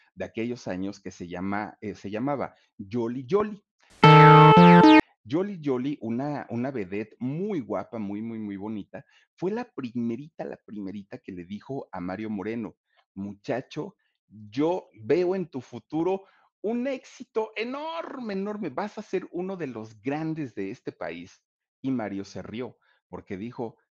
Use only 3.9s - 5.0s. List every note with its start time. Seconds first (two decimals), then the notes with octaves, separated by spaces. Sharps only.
4.04 D#3 A4
4.57 F3
4.83 D#4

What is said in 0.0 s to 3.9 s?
de aquellos años que se, llama, eh, se llamaba Jolly Jolly.